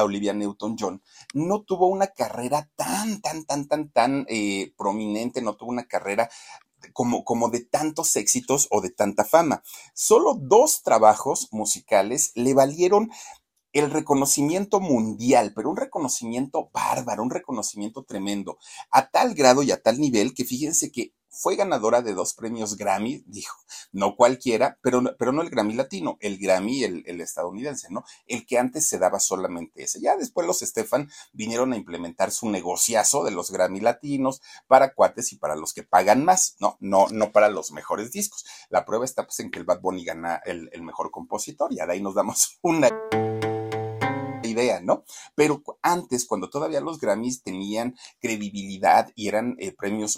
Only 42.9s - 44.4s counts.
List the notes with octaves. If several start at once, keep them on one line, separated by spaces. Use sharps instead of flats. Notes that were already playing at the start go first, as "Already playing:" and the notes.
Already playing: A3
A2
A2
A2
C#3 C4